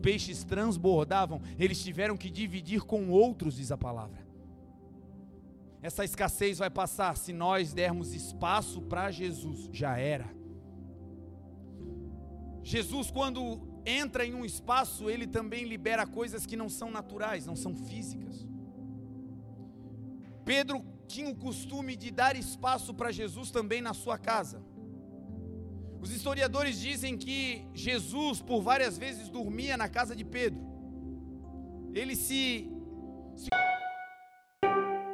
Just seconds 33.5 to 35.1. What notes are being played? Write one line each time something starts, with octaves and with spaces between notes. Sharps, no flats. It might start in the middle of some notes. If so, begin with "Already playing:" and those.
F#5
G4